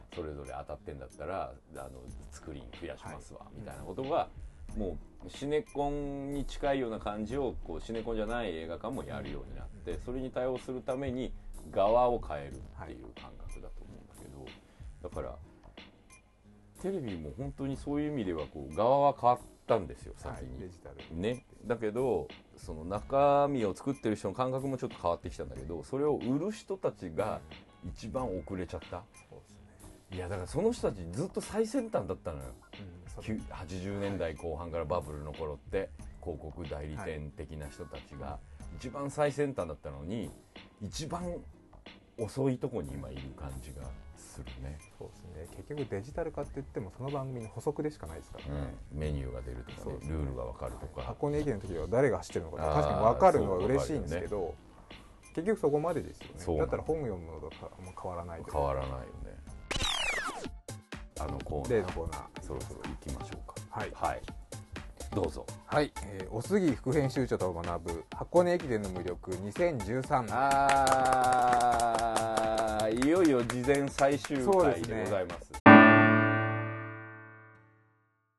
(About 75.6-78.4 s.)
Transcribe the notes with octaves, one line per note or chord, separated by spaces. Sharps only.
A2 D4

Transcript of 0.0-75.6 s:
それぞれ当たってんだったらあのスクリーン増やしますわ、みたいなことが、もうシネコンに近いような感じをこうシネコンじゃない映画館もやるようになって、それに対応するために側を変えるっていう感覚だと思うんだけど、だからテレビも本当にそういう意味ではこう側は変わったんですよ先に。はいデジタル。ね、だけどその中身を作ってる人の感覚もちょっと変わってきたんだけどそれを売る人たちが一番遅れちゃったいやだからその人たちずっと最先端だったのよ。うんそうきゅ80年代後半からバブルの頃って 広告代理店的な人たちが一番最先端だったのに一番遅いとこに今いる感じがするね、そうですね。結局デジタル化って言ってもその番組の補足でしかないですから。ね、メニューが出るとかねね。ルールが分かるとか、箱根駅伝の時は誰が走ってるのか確かに分かるのは嬉しいんですけど、結局そこまでですよね。だったら本読むのとかも変わらないと変わらないよねあのコーナー。例のコーナー。そろそろ行きましょうか。はい。はい。どうぞ。はい、えーおすぎ副編集長と学ぶ箱根駅伝の魅力2013あーいよいよ事前最終回でございます。